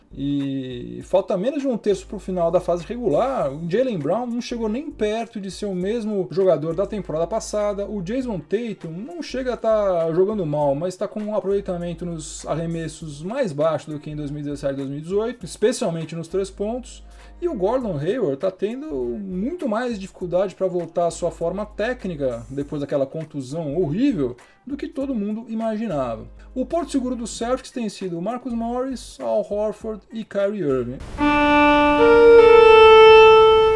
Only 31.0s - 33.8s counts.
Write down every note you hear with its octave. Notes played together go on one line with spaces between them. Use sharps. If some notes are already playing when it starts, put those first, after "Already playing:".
D4
A#4
A4